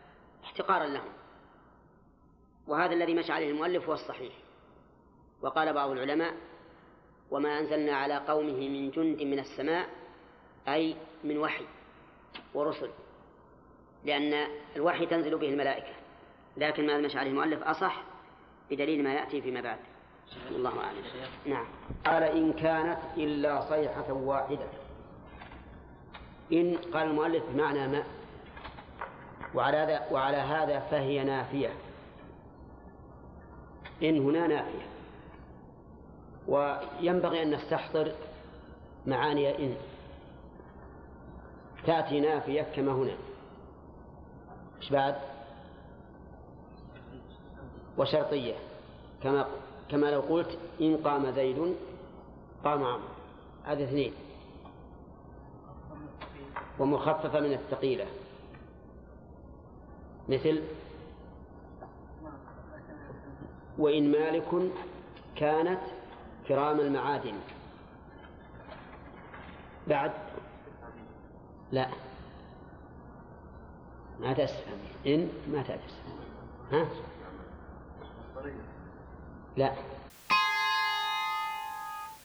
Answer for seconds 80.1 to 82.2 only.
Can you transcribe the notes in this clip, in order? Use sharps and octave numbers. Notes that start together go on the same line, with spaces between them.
G#4 A5 C6 D#7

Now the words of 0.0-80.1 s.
احتقارا لهم. وهذا الذي مشى عليه المؤلف هو الصحيح وقال بعض العلماء وما أنزلنا على قومه من جند من السماء أي من وحي ورسل لأن الوحي تنزل به الملائكة. لكن ما مشى عليه المؤلف أصح بدليل ما يأتي فيما بعد. الله أعلم. نعم. قال إن كانت إلا صيحة واحدة. إن قال المؤلف بمعنى ما وعلى هذا وعلى هذا فهي نافية. إن هنا نافية. وينبغي أن نستحضر معاني إن تأتي نافية كما هنا. إيش بعد؟ وشرطية. كما كما لو قلت إن قام زيد قام عمرو. هذا اثنين. ومخففة من الثقيلة. مثل وإن مالك كانت كرام المعادن. بعد؟ لا. ما تستفهم إن ما تستفهم ها؟ لا.